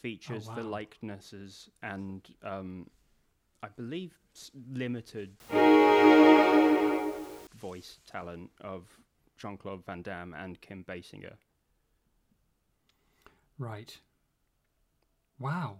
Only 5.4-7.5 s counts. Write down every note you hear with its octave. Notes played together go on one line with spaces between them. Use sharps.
D#4 F#4 G#4 A#4 C#5